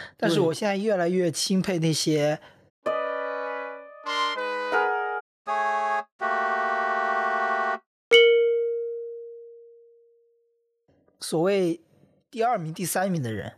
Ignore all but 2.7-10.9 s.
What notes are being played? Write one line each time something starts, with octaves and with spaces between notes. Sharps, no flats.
C#4 B4 D5 D#5
D4 A#4 C6
G#3 D#4 B4
G#4 A#4 F#5
A3 G#4 C#5 D#6
A3 A#3 F#4 G4
A#4 C#7 F#7 G7